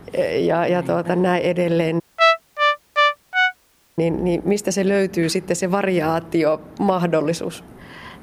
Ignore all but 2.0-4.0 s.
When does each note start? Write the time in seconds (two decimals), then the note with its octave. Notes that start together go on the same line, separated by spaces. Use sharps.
2.20 E5
2.59 D5
2.97 D5
3.35 F#5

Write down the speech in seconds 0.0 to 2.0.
ja, ja tuota, näin edelleen.